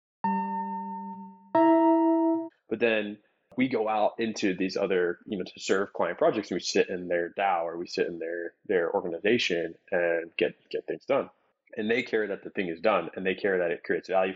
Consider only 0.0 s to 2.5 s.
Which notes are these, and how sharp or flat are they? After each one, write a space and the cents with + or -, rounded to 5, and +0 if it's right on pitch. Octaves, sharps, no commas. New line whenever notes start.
G3 +0 A#5 -45
E4 -5 E5 +0 A#5 +0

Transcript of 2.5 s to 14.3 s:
But then we go out into these other, you know, to serve client projects, and we sit in their DAO or we sit in their their organization and get get things done and they care that the thing is done and they care that it creates value